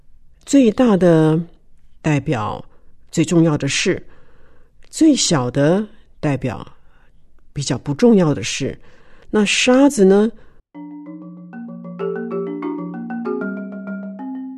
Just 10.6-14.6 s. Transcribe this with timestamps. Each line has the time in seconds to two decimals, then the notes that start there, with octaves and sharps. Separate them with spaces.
10.75 F3 D4
10.91 D4
11.06 F3 D#4
11.22 F3
11.37 F3
11.53 A#3
11.68 F3
11.84 F3
11.99 F3 G4 A4
12.16 A#3
12.31 F3 F4 G4
12.47 D4
12.62 D4 E4 F#4
12.78 F3
12.94 A#3
13.10 A#3
13.25 C4 F#4 G#4
13.41 G3
13.57 G3
13.72 G3
13.87 G3
14.03 G3
14.19 C4
14.35 C4